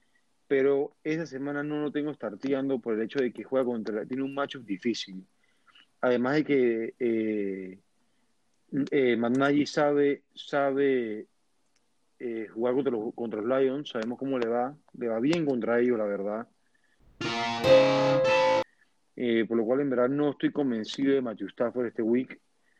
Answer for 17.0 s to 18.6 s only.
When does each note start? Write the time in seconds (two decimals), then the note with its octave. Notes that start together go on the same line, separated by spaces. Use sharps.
17.21 F4 A#4
17.64 C#3 D#4 E4 C5
18.25 A4 B4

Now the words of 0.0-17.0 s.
Pero esa semana no lo tengo starteando por el hecho de que juega contra, tiene un matchup difícil. Además de que eh, eh, sabe, sabe eh, jugar contra los, contra los Lions, sabemos cómo le va, le va bien contra ellos, la verdad.